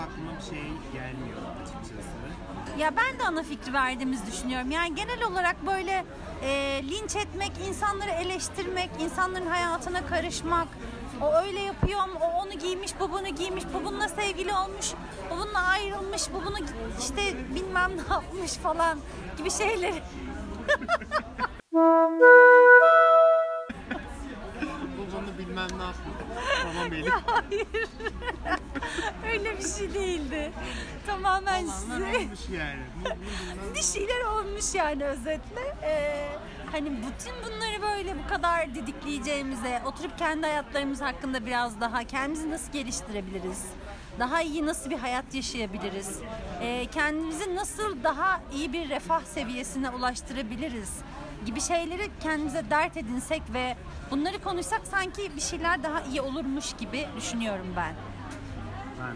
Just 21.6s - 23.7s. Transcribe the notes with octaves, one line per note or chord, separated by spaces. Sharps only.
E4
B4
E5